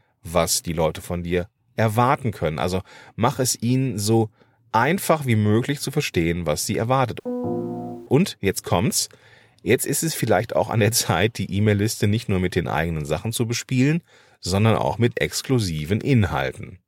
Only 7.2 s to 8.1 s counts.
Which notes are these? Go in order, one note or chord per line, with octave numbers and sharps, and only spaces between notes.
B3
A#1
B3